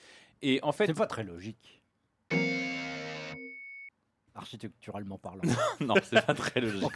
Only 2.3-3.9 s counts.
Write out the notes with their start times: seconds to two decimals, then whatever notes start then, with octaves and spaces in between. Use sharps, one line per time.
2.31 D#2 E3 F#3 A#3 C4 A#4 F5 C#7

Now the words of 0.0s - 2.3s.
Et en fait, C'est pas très logique.